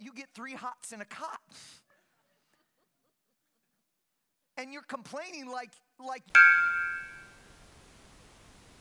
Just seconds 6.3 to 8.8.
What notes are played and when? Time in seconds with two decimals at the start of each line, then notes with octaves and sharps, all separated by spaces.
6.35 F6 G6 G#6 C#7 D7 E7